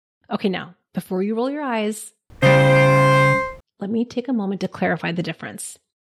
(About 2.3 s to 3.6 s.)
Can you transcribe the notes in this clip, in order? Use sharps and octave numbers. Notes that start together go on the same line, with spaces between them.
C#3 G3 C5